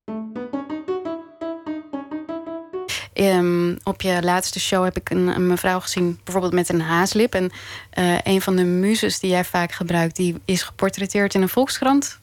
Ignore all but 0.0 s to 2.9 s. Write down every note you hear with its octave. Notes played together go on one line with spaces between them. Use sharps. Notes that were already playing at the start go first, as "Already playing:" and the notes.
A3
B3
C#4
D#4
F#4
E4
E4
D#4
C#4
D#4
E4
E4
F#4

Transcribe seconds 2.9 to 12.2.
Ehm, op je laatste show heb ik een, een mevrouw gezien, bijvoorbeeld met een haaslip. En eh, een van de muzes die jij vaak gebruikt, die is geportretteerd in een Volkskrant